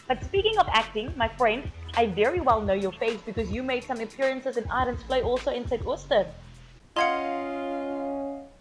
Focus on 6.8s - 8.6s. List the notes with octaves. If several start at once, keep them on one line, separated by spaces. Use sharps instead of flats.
C#4 F4 D#5 F5 F#5 C6 G#6 C#7